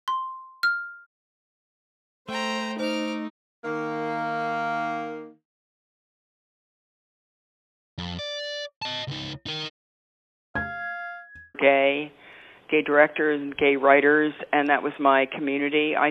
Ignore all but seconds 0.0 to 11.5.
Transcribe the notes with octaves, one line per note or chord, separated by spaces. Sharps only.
C6
F6
A3 C5 G5 A#5
D#4 C5 D6 F6
D#3 A#3
F2
D5
D#5 A5
C#2 D#4
D#4 A#4
F5 G#6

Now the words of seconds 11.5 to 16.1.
gay, gay directors and gay writers, and that was my community. I